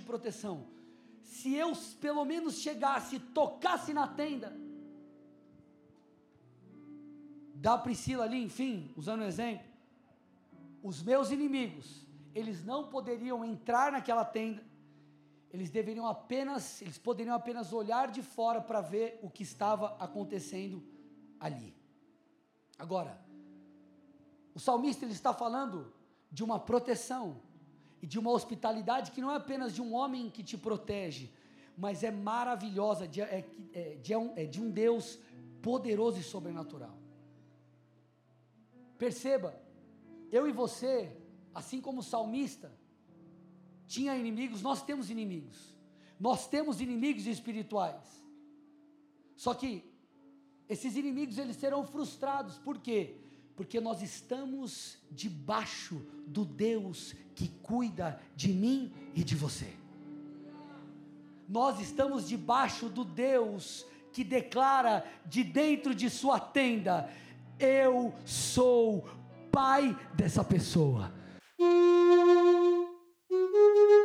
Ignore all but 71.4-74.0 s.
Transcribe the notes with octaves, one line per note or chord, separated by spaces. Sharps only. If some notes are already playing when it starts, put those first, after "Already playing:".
F4
F#4
G#4
G#4
G#4